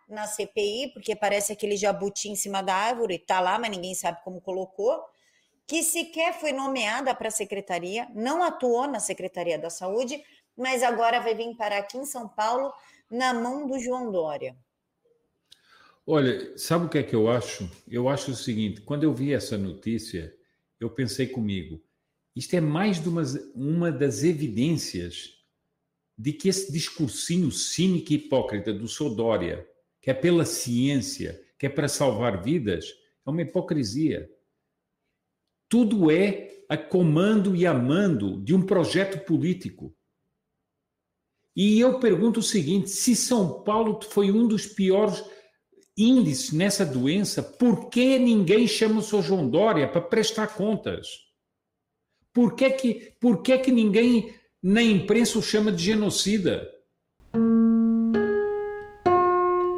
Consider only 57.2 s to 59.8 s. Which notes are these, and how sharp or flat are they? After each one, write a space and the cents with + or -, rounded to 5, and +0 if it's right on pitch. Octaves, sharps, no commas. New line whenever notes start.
A#3 -45
G#4 -10
F4 +40